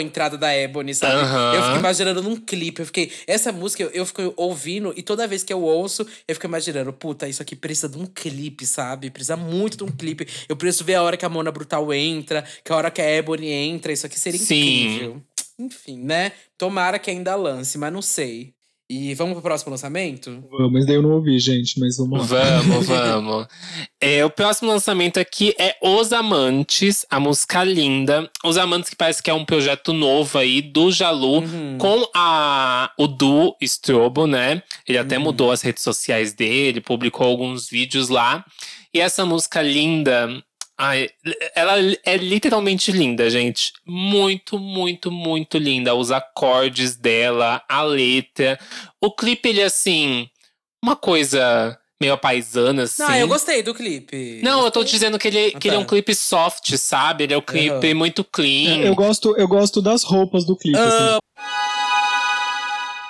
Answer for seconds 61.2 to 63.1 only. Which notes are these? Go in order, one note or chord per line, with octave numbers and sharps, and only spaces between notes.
G#5 B5 D#6 F#6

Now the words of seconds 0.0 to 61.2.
a entrada da Ebony, sabe? Aham. Eu fiquei imaginando num clipe. Eu fiquei. Essa música eu, eu fico ouvindo e toda vez que eu ouço, eu fico imaginando, puta, isso aqui precisa de um clipe, sabe? Precisa muito de um clipe. Eu preciso ver a hora que a Mona Brutal entra, que a hora que a Ebony entra. Isso aqui seria Sim. incrível. Enfim, né? Tomara que ainda lance, mas não sei. E vamos pro próximo lançamento? Mas daí eu não ouvi, gente, mas vamos lá. Vamos, vamos. É, o próximo lançamento aqui é Os Amantes, a música linda. Os Amantes, que parece que é um projeto novo aí do Jalu Uhum. com a, o Du Strobo, né? Ele até Uhum. mudou as redes sociais dele, publicou alguns vídeos lá. E essa música linda. Ai, ela é literalmente linda, gente. Muito, muito, muito linda. Os acordes dela, a letra. O clipe, ele é assim. Uma coisa meio paisana, assim. Não, eu gostei do clipe. Não, eu tô dizendo que ele, que ele é um tá. clipe soft, sabe? Ele é um clipe Uhum. muito clean. Eu gosto, eu gosto das roupas do clipe, assim, que Amo.